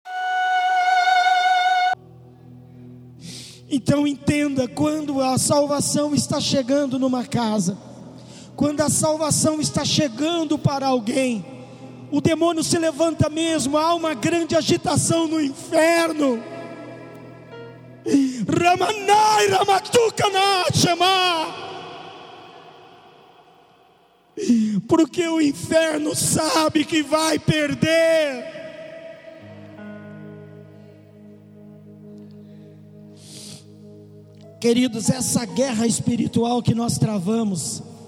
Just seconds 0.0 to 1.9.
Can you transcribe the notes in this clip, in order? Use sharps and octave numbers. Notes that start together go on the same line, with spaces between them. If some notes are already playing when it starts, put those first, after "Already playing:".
F#5